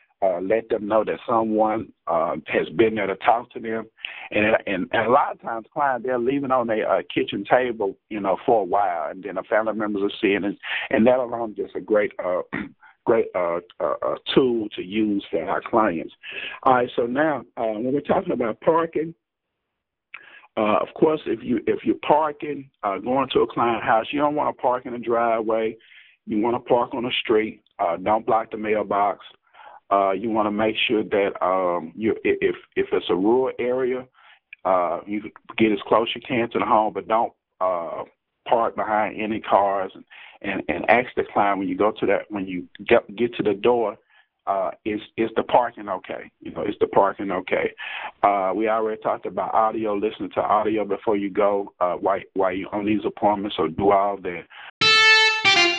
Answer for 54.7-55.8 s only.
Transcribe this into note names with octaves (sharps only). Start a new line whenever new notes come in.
A4
G4
F4